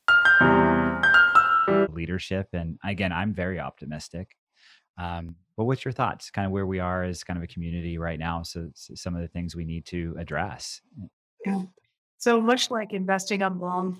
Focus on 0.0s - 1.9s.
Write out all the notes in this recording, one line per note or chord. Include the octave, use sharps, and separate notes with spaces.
F6
G6
E2 C3 E3 G3
G6
F6
E6
E3 G3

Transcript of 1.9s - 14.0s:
leadership. And again, I'm very optimistic. Um, but what's your thoughts kind of where we are as kind of a community right now? So, so some of the things we need to address. Yeah. So much like investing on long